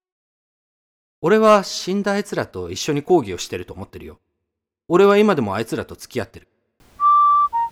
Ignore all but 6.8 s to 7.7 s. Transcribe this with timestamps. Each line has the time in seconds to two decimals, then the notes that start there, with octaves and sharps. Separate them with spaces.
7.01 D6
7.53 A#5